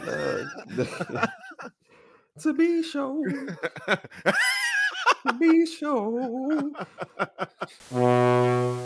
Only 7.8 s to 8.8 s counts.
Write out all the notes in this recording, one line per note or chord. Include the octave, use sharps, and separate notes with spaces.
B2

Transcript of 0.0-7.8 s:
uh, to be show, to be show.